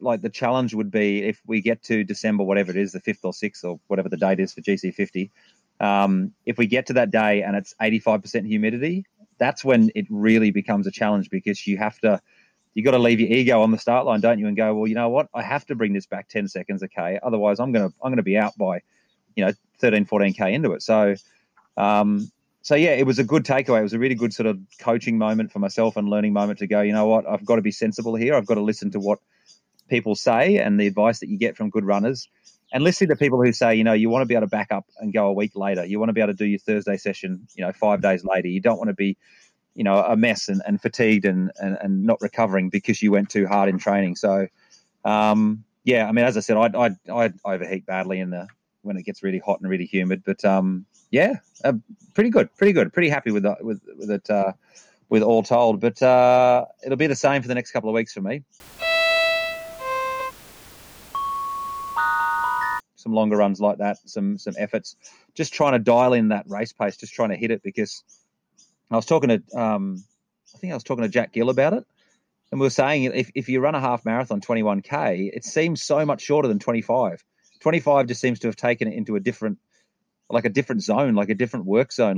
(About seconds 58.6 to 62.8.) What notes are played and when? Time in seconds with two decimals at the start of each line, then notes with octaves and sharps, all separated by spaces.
58.81 E5
59.82 C5
61.15 C#6
61.96 A#5 D#6 F#6 A#6
62.20 A#5
62.44 A#5 B5
62.61 A6 A#6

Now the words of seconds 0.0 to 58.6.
Like the challenge would be if we get to December, whatever it is, the fifth or sixth or whatever the date is for GC50. Um, if we get to that day and it's 85% humidity, that's when it really becomes a challenge because you have to, you got to leave your ego on the start line, don't you? And go, well, you know what? I have to bring this back 10 seconds, okay? Otherwise, I'm gonna, I'm gonna be out by, you know, 13, 14k into it. So, um, so yeah, it was a good takeaway. It was a really good sort of coaching moment for myself and learning moment to go. You know what? I've got to be sensible here. I've got to listen to what people say and the advice that you get from good runners, and listen to people who say, you know, you want to be able to back up and go a week later. You want to be able to do your Thursday session, you know, five days later. You don't want to be, you know, a mess and, and fatigued and, and and not recovering because you went too hard in training. So, um, yeah, I mean, as I said, I I I overheat badly in the when it gets really hot and really humid. But um, yeah, uh, pretty good, pretty good, pretty happy with the, with with it uh, with all told. But uh, it'll be the same for the next couple of weeks for me.